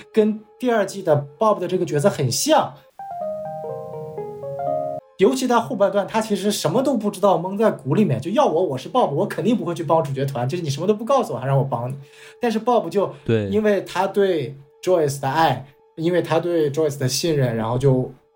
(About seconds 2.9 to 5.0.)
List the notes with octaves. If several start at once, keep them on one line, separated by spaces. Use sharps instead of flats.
G5
F5
G3 D#5
D#3 G5
A#4
C3 C5
D#3 A#4
A#3 G#4
C#3 C#5
F5
C#4 D#5